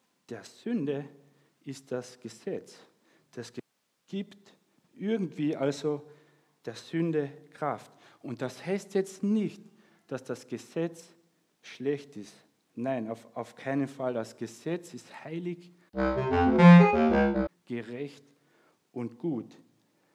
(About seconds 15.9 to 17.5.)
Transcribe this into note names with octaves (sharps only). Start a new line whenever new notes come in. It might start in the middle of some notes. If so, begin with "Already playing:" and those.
C2
C3
F2
D2
F3
G#4
D#2
C#2
C2